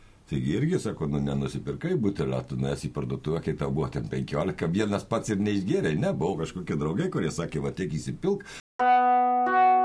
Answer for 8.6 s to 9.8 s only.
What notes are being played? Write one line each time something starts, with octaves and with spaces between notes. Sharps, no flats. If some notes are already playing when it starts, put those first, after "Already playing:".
B3
F#4